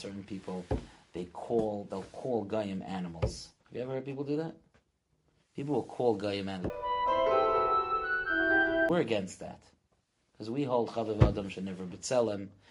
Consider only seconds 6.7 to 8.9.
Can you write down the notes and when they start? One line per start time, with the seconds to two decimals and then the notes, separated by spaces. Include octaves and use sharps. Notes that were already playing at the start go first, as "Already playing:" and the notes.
Already playing: B4 D5
6.82 B5
7.06 C5 E5 C6
7.26 A4
7.30 G4 B4 E6
7.54 F#4 A4
8.03 F#6
8.25 E4 G6
8.40 F#4
8.50 E4 G4
8.66 E4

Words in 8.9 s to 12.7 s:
We're against that. Because we hold Chaviv Adam should never betzelem,